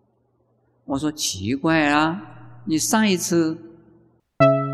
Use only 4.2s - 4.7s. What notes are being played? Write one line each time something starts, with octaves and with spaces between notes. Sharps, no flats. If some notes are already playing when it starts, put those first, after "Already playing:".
C#3 E5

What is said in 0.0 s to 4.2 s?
我说：“奇怪啊，你上一次